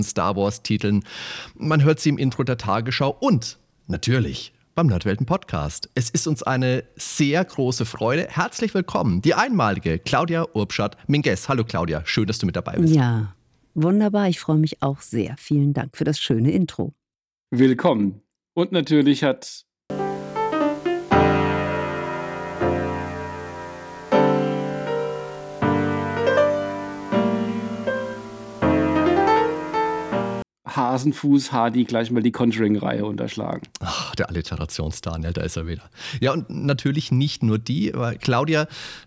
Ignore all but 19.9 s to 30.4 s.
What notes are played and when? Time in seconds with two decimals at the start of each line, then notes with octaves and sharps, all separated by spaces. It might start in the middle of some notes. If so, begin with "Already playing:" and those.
Already playing: D3 G3 C4
19.99 G4
20.36 A4
20.52 D#4
20.60 D4
20.85 F4
21.11 F2 D3 G3 G4
22.61 F2 D3 G3 C4 F4
24.12 D3 G3 C4 A4
24.87 A#4
25.62 G2 D3 G3 A#3
26.17 A#4
26.27 C5
26.37 D5
27.12 A2 G3 A#3
27.87 C5
28.62 F2 D#3 A3 C4
28.96 D#4
29.06 F4
29.16 G4
29.27 A4
29.36 A#4
29.74 A4
30.12 A#2 G3 A#3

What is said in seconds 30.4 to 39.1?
Hasenfuß Hardy gleich mal die Conjuring-Reihe unterschlagen. Ach, der Alliterations-Daniel, da ist er wieder. Ja, und natürlich nicht nur die, aber Claudia,